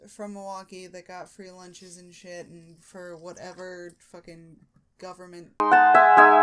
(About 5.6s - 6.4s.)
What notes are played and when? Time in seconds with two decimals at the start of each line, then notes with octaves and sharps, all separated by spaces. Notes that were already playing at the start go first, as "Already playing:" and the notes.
Already playing: G#3 D#4 C6
5.71 F#5 A5
5.94 E5 G#5
6.17 G#3 D#4 E5 G#5